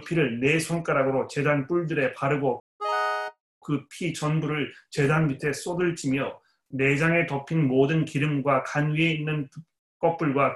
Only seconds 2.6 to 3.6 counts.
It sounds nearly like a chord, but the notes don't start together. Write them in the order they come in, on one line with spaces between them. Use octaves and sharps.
G#4 D#5 A#5 F#5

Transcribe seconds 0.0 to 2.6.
피를 네 손가락으로 제단 뿔들에 바르고